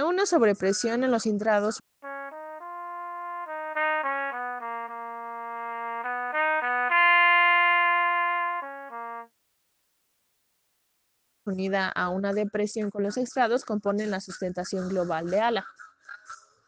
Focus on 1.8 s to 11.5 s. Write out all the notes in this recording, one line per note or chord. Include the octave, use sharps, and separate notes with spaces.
C#4
D#4
F4
D#4
D#4
C#4
B3
A#3
A#3
B3
D#4
B3
F4
C#4
A#3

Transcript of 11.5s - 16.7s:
unida a una depresión con los extrados componen la sustentación global de ala.